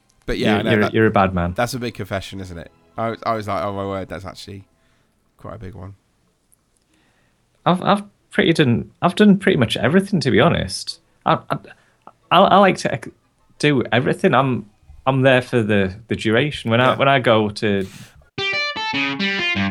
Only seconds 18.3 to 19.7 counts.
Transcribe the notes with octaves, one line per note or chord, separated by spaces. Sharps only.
G4
D5
A4
C#3
G3
F4
G2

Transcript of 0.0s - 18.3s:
But yeah, you're, know you're, that- you're a bad man. That's a big confession, isn't it? I was, I was like, oh my word, that's actually quite a big one. I've I've pretty done I've done pretty much everything to be honest. I I, I, I like to do everything. I'm I'm there for the the duration. When I when I go to